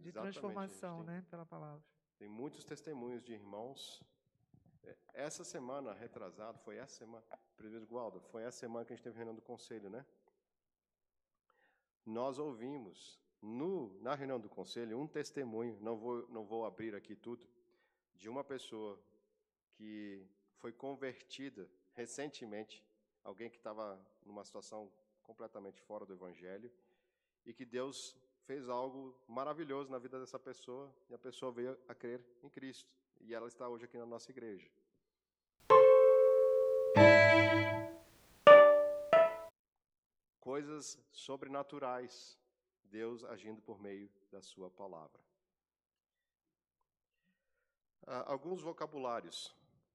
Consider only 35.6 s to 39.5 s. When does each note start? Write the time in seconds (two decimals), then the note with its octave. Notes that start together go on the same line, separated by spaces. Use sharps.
35.70 A4 C5 C6 C#6
36.96 G#2 E4 D5 A5
38.47 D5
39.13 E5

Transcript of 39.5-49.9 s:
Coisas sobrenaturais, Deus agindo por meio da Sua palavra. Ah, alguns vocabulários